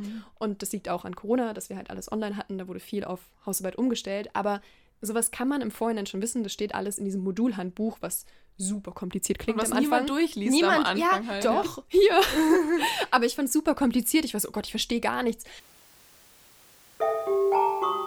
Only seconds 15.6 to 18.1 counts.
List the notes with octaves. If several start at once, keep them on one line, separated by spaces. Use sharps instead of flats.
A4 E5 G5
G4
G5 A5 A#5 D6
F#4 C#6 D#6